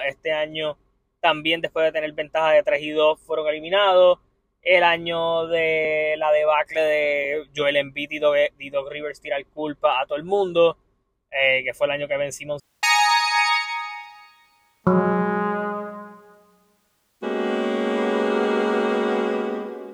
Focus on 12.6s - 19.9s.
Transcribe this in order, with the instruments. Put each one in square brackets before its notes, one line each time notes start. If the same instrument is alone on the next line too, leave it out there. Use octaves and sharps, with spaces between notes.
[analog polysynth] G#5 A#5 D#6 A#6 C#7
[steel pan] F#3 [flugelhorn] G#3
[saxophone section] G#3 A#3 B3 C#4 F#4 G4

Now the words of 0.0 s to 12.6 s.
Este año también después de tener ventaja de 3 y 2 fueron eliminados. El año de la debacle de Joel Embiid y Doc, Rivers tirar culpa a todo el mundo, eh, que fue el año que Ben Simon